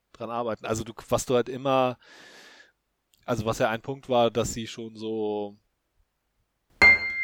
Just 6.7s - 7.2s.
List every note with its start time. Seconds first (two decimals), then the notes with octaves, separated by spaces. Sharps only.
6.82 C7